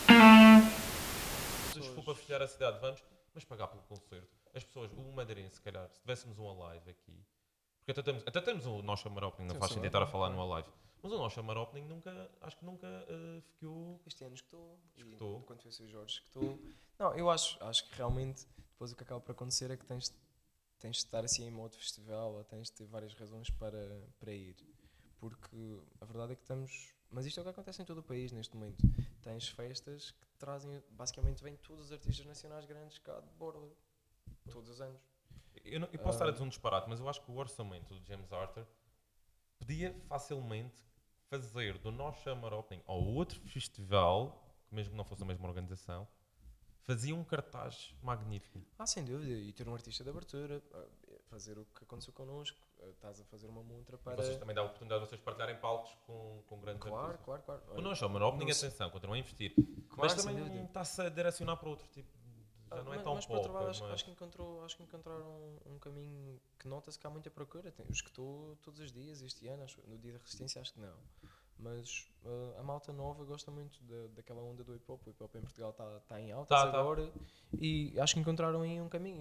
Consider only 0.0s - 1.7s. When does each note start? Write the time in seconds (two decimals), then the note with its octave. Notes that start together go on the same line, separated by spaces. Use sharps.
0.10 A#3
0.20 A3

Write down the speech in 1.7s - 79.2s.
Se for para festejar a cidade, vamos. Mas pagar pelo concerto. As pessoas, o madeirense, se calhar, se tivéssemos uma live aqui, porque até temos, até temos o nosso Summer Opening, não Sim, faz sentido estar a claro, falar numa live. Mas o nosso Summer Opening nunca, acho que nunca eh, ficou. este ano escutou, Escutou. e quando foi o Jorge escutou. Não, eu acho, acho que realmente depois o que acaba por acontecer é que tens, tens de estar assim em modo festival ou tens de ter várias razões para, para ir. Porque a verdade é que estamos. Mas isto é o que acontece em todo o país neste momento. Tens festas que trazem, basicamente, vêm todos os artistas nacionais grandes cá de borda. Todos os anos. Eu, não- eu posso estar Ah. a dizer um disparate, mas eu acho que o orçamento do James Arthur podia facilmente fazer do nosso Summer Opening ou outro festival, que mesmo que não fosse a mesma organização, fazia um cartaz magnífico. Ah, sem dúvida. E ter um artista de abertura, ah, fazer o que aconteceu connosco. Estás a fazer uma montra E para. vocês também dão a oportunidade de vocês partilharem palcos com, com grandes Claro, artistas. claro, claro. O nosso Summer Opening, não se- atenção, continuam a investir. Claro, mas também está-se a direcionar para outro tipo. Já Ah, não é mas, tão mas pop. outro lado, acho, mas- acho que encontrou, acho que encontraram um, um caminho que nota-se que há muita procura. Tem, os que estou todos os dias, este ano, acho- no dia da resistência, acho que não. Mas ah, a malta nova gosta muito da, daquela onda do hip hop. O hip hop em Portugal está tá em alta Tá, tá. agora e acho que encontraram aí um caminho.